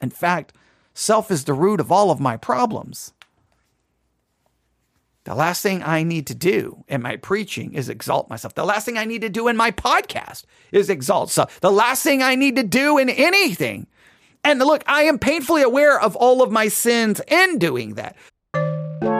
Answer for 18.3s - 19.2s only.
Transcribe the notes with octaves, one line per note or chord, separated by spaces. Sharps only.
D#3 C5 D5
A3 F4 A4 C#5